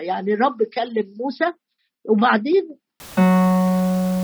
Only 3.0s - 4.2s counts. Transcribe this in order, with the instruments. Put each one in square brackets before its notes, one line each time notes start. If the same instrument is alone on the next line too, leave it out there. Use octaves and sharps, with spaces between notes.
[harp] F#3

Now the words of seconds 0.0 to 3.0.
يعني الرب كلم موسى وبعدين